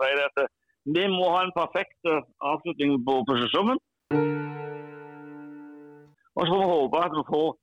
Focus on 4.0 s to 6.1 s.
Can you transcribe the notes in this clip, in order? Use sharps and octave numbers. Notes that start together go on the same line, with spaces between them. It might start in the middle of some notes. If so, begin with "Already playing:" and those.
D3 A4 A#4